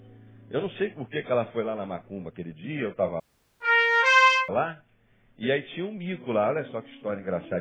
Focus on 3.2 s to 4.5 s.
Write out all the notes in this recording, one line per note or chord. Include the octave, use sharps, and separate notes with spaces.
A#4
C5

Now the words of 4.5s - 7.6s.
lá. E aí tinha um mico lá, olha só que história engraçada.